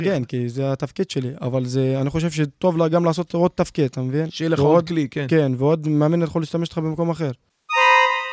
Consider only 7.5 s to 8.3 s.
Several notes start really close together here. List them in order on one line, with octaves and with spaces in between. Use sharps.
D#6 A#5 C5 B5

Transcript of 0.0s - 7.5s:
מגן, כי זה התפקיד שלי, אבל זה, אני חושב שטוב לה גם לעשות עוד תפקיד, אתה מבין? שיהיה לך עוד כלי, כן. כן, ועוד מאמן יכול להשתמש איתך במקום אחר,